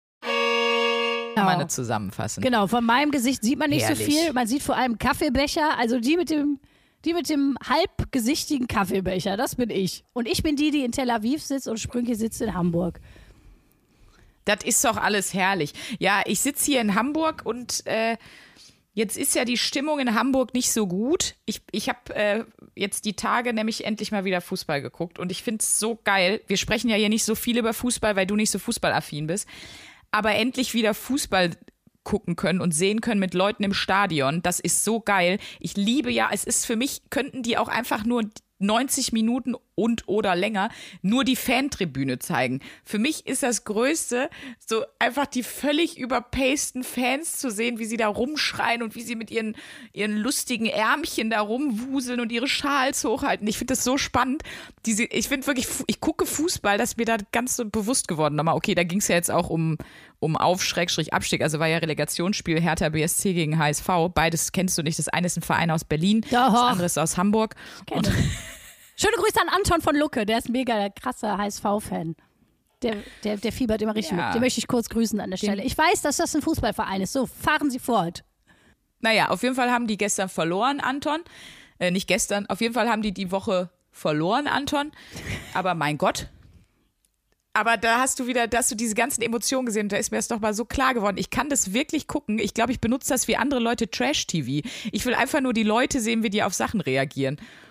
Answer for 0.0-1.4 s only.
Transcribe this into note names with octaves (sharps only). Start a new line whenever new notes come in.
A#3 C#5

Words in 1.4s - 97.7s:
kann man es zusammenfassen. Genau, von meinem Gesicht sieht man nicht Herrlich. so viel. Man sieht vor allem Kaffeebecher, also die mit dem, die mit dem halbgesichtigen Kaffeebecher, das bin ich. Und ich bin die, die in Tel Aviv sitzt und Sprünke sitzt in Hamburg. Das ist doch alles herrlich. Ja, ich sitze hier in Hamburg und äh, jetzt ist ja die Stimmung in Hamburg nicht so gut. Ich, ich habe äh, jetzt die Tage nämlich endlich mal wieder Fußball geguckt und ich finde es so geil. Wir sprechen ja hier nicht so viel über Fußball, weil du nicht so fußballaffin bist. Aber endlich wieder Fußball gucken können und sehen können mit Leuten im Stadion. Das ist so geil. Ich liebe ja, es ist für mich, könnten die auch einfach nur 90 Minuten und oder länger nur die Fantribüne zeigen. Für mich ist das Größte, so einfach die völlig überpasten Fans zu sehen, wie sie da rumschreien und wie sie mit ihren, ihren lustigen Ärmchen da rumwuseln und ihre Schals hochhalten. Ich finde das so spannend. Diese, ich finde wirklich, ich gucke Fußball, das ist mir da ganz so bewusst geworden. Nochmal, okay, da ging es ja jetzt auch um, um Auf-Abstieg, also war ja Relegationsspiel Hertha BSC gegen HSV. Beides kennst du nicht. Das eine ist ein Verein aus Berlin, Doch. das andere ist aus Hamburg. Und Schöne Grüße an Anton von Lucke, der ist mega krasser HSV-Fan. Der, der, der fiebert immer richtig Ja. mit. Den möchte ich kurz grüßen an der Stelle. Ich weiß, dass das ein Fußballverein ist. So, fahren Sie fort. Naja, auf jeden Fall haben die gestern verloren, Anton. Äh, nicht gestern, auf jeden Fall haben die die Woche verloren, Anton. Aber mein Gott. Aber da hast du wieder, dass du diese ganzen Emotionen gesehen da ist mir das doch mal so klar geworden. Ich kann das wirklich gucken. Ich glaube, ich benutze das wie andere Leute Trash-TV. Ich will einfach nur die Leute sehen, wie die auf Sachen reagieren.